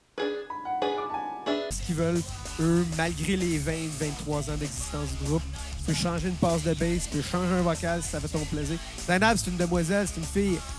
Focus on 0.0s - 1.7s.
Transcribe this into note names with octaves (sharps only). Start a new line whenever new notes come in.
D4 G#4 B4 G#6
B5
F#5
D4 G#4 B4 G#5
D6
A5
G#5
D4 G#4 B4 E5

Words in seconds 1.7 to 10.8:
ce qu'ils veulent, eux, malgré les 20, 23 ans d'existence du groupe. Tu peux changer une passe de bass, tu peux changer un vocal si ça fait ton plaisir. Zainab, c'est une demoiselle, c'est une fille.